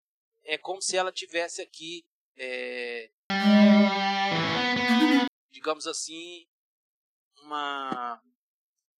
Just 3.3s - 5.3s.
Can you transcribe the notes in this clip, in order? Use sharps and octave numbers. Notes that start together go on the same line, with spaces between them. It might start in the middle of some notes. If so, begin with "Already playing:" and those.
Already playing: G3
G#3
E3
C#4
B3
B3
A#3
D#4
C#4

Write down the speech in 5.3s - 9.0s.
digamos assim, uma.